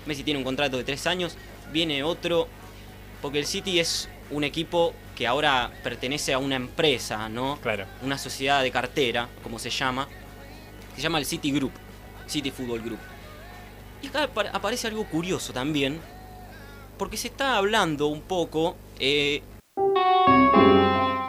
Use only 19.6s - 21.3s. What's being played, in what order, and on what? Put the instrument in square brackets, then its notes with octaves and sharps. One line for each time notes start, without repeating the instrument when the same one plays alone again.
[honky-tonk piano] G4
[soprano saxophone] F#4
[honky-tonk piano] C2 [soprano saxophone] C#5
[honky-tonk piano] F#2 G3 G#4 [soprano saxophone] C4
[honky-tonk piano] G5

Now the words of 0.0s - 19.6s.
Messi tiene un contrato de tres años, viene otro. Porque el City es un equipo que ahora pertenece a una empresa, ¿no? Claro. Una sociedad de cartera, como se llama. Se llama el City Group, City Football Group. Y acá apa- aparece algo curioso también, porque se está hablando un poco eh,